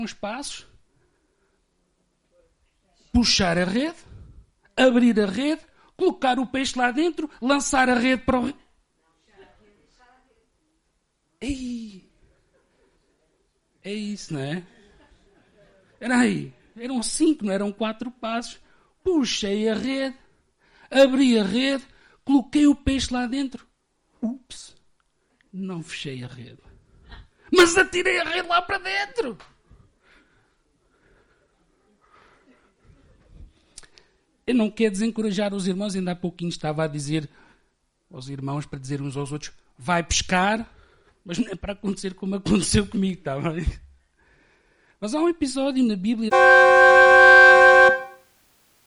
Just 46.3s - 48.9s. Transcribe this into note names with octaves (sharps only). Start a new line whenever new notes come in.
F#4 C5 G5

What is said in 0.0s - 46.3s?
os passos? Puxar a rede, abrir a rede, colocar o peixe lá dentro, lançar a rede para o. Ei! É isso, não é? Era aí. Eram cinco, não eram quatro passos. Puxei a rede, abri a rede, coloquei o peixe lá dentro. Ups! Não fechei a rede. Mas atirei a rede lá para dentro. Eu não quero desencorajar os irmãos, ainda há pouquinho estava a dizer aos irmãos para dizer uns aos outros: vai pescar, mas não é para acontecer como aconteceu comigo, está bem? Mas há um episódio na Bíblia